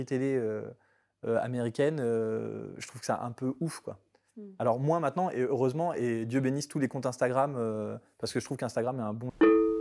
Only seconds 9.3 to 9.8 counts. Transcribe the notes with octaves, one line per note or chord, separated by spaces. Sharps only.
E4 A4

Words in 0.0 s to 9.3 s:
télé américaine, je trouve que c'est un peu ouf. Quoi. Mm. Alors moi maintenant, et heureusement, et Dieu bénisse tous les comptes Instagram, euh, parce que je trouve qu'Instagram est un bon